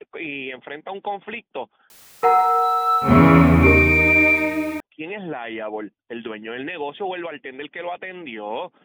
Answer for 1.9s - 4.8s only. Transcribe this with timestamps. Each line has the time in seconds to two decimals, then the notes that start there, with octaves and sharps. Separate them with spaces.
2.23 A#4 F#5 A#5 E6
3.04 E2 C#3
3.63 D#4 G4 A#4 D7